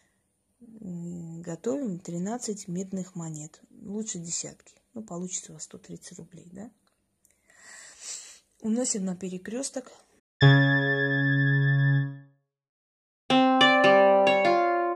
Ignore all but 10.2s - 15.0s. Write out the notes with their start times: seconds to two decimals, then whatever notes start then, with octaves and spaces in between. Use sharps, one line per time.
10.41 C#3 G#6 A6
13.30 C4
13.61 D5
13.84 G3
14.27 C#5
14.45 F4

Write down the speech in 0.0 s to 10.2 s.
готовим 13 медных монет. Лучше десятки. Ну, получится у вас 130 рублей, да? Уносим на перекресток,